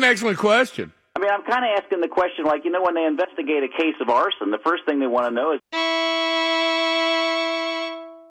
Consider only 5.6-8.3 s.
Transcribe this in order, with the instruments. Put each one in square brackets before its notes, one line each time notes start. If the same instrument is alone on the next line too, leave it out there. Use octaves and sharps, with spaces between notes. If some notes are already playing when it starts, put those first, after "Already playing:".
[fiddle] E4 C#6